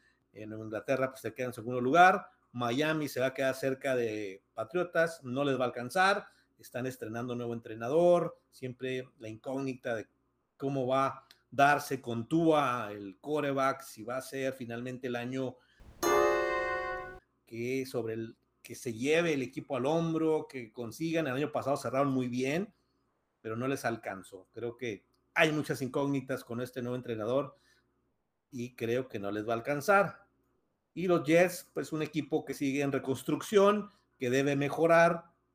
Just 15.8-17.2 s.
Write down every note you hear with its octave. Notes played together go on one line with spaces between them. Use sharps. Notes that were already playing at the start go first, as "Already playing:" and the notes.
F4 F#4 G#4 C5 D5